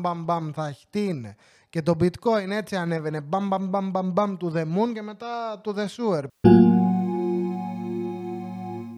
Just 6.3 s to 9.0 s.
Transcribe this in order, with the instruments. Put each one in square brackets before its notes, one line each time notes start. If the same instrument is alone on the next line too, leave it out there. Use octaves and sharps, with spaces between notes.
[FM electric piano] A2 F#3 A#3 F4 F#5 G#5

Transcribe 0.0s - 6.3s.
μπαμ μπαμ θα έχει. Τι είναι. Και το bitcoin έτσι ανέβαινε. Μπαμ μπαμ μπαμ μπαμ μπαμ to the moon και μετά to the sewer.